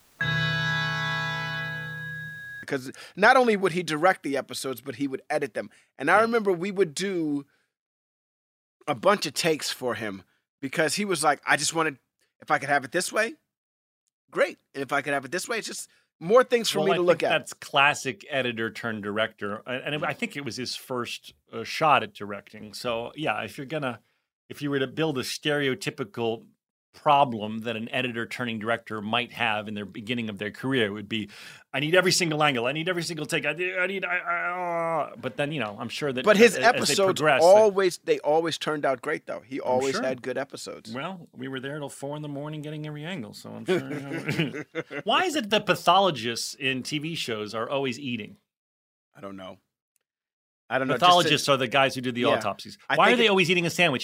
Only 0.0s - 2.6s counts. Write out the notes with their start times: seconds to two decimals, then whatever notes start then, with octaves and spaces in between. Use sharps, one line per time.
0.21 F2 B2 D#3 A3 C#4 B4 G#6